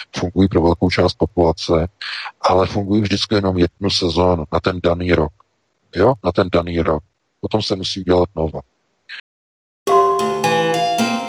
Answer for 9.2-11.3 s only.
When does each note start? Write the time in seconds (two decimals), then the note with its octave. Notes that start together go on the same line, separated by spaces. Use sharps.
9.87 E2 G4 F5 C6
10.19 D2
10.44 E3 G#5
10.74 F5
10.98 A#3 C4